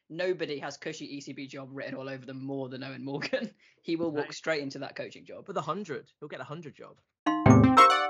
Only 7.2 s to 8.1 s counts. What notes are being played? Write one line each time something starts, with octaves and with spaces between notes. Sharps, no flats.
D#4 F5 C6
E2 A2 C3 G5 D6
C4
G4 A#4 C5 F5 C#6 E6
D5 F#5